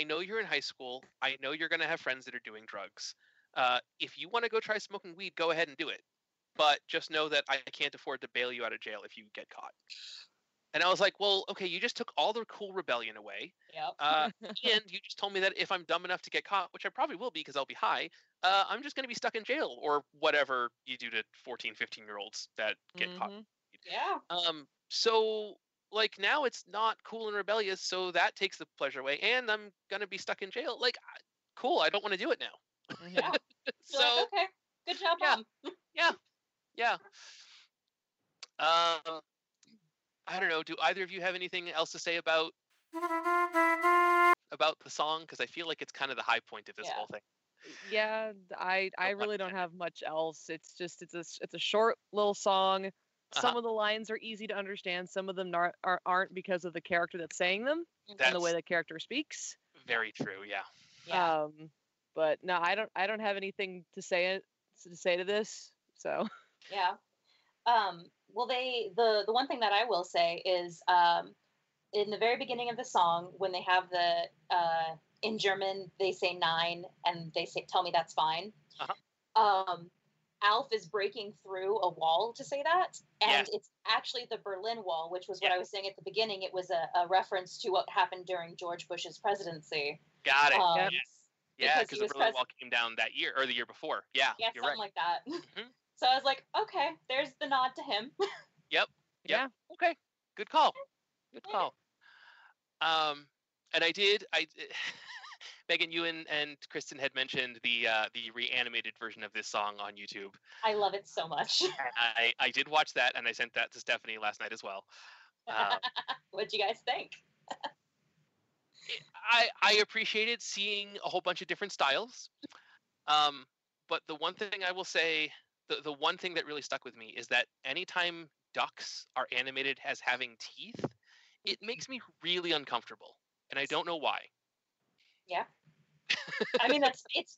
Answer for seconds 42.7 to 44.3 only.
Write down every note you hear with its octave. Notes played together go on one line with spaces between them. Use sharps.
E4
F4
E4
F4
E4
F4